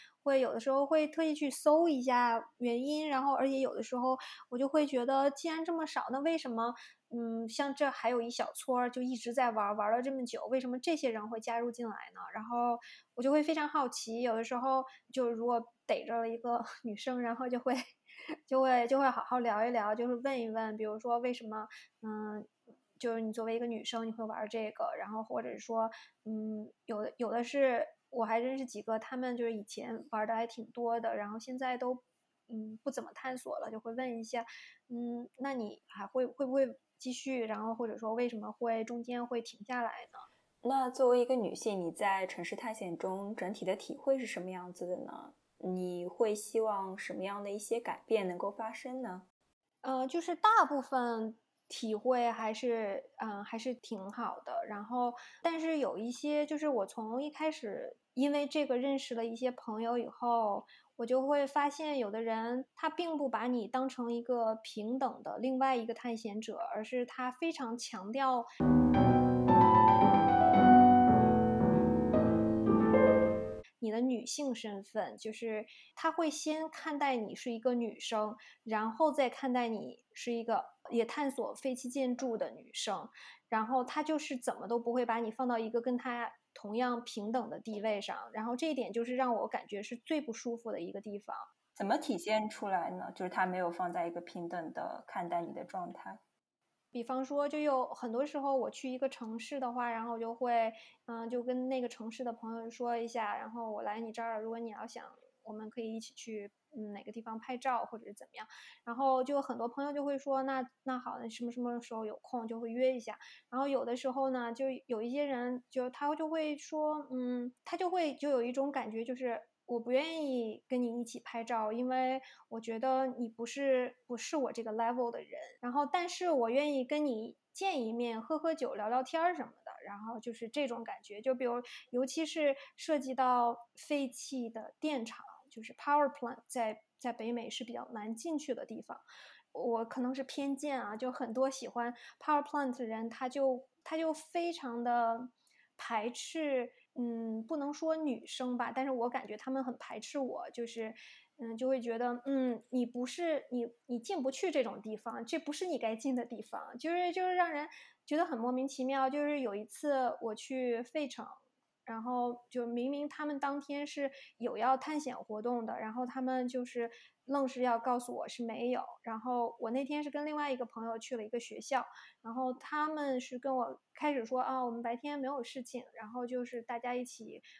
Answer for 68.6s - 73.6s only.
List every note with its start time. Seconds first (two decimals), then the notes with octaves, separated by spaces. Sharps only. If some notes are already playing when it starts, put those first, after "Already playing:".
Already playing: D#2 D#3 G3 B3
68.94 B2 F#3 C4 G5
69.47 A2 F#3 C4 A5
69.61 B5
69.74 A5
69.88 G5
70.01 G2 E3 G3 C4 G5
70.14 G5
70.28 F#5
70.40 E5
70.53 G2 F#3 B3 F#5
71.07 E2 B2 A3
71.60 E2 D#3 F#3 A3
72.13 A2 E3 A3 C4 D#5
72.66 G2 E3 A3 G4
72.80 A4
72.94 C5
73.07 D#5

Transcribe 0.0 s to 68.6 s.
会有的时候会特意去搜一下原因，然后而且有的时候我就会觉得，既然这么少，那为什么？嗯，像这还有一小撮就一直在玩，玩了这么久，为什么这些人会加入进来呢？然后我就会非常好奇，有的时候就如果逮着了一个 女生，然后就会就会就会好好聊一聊，就是问一问，比如说为什么，嗯，就是你作为一个女生你会玩这个，然后或者说，嗯，有的有的是我还认识几个，他们就是以前玩的还挺多的，然后现在都嗯不怎么探索了，就会问一下，嗯，那你还会会不会？继续，然后或者说为什么会中间会停下来呢？那作为一个女性，你在城市探险中整体的体会是什么样子的呢？你会希望什么样的一些改变能够发生呢？呃，就是大部分体会还是嗯还是挺好的，然后但是有一些就是我从一开始因为这个认识了一些朋友以后。我就会发现，有的人他并不把你当成一个平等的另外一个探险者，而是他非常强调